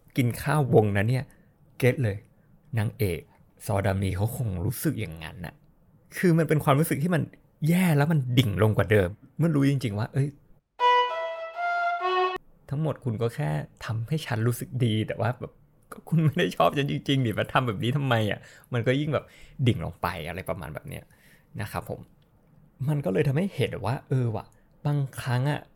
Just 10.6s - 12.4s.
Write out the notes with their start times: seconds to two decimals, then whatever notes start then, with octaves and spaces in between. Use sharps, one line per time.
10.80 B4
11.11 E5
11.56 F5
12.01 F#4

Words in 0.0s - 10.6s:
กินข้าววงนั้นเนี่ยเก็ตเลยนางเอกซอดามีเขาคงรู้สึกอย่างนั้นน่ะคือมันเป็นความรู้สึกที่มันแย่แล้วมันดิ่งลงกว่าเดิม เมื่อรู้จริง ๆ ว่า เอ้ย